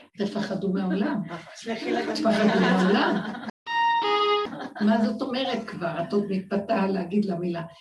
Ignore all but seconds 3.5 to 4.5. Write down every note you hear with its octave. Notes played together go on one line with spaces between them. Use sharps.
A#5
G#4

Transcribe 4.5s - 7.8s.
מה זאת אומרת כבר? את עוד מתפתה להגיד לה מילה.